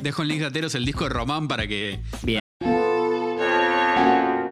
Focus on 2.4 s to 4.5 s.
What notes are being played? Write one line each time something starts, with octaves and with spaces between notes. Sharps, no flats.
B3 F4 A4
F2 C#5
A#3 C#4 F#4 F#5 G#5